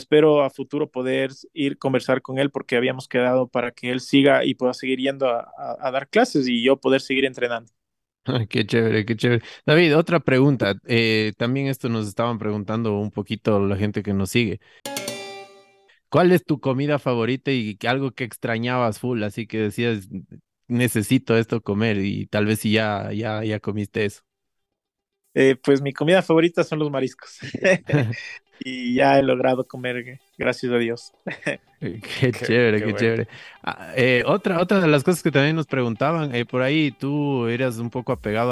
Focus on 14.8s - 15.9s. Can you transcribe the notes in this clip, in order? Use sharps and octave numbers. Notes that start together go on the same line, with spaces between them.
C#4
G3
G4